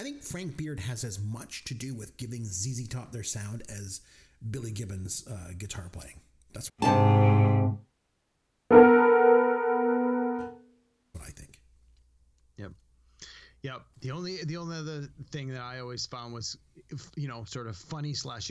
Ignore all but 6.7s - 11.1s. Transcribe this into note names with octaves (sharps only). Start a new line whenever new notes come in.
G#2 C3 A5
B3 A4 A#4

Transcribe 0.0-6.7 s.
I think Frank Beard has as much to do with giving ZZ Top their sound as Billy Gibbons' uh, guitar playing. That's